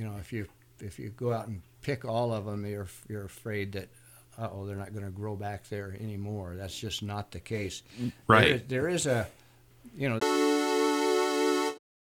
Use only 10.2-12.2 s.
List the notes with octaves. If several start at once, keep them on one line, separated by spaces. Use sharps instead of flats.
D4 F#4 A4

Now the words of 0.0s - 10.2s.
know if you if you go out and pick all of them, you're you're afraid that oh they're not going to grow back there anymore. That's just not the case. Right. There, there is a you know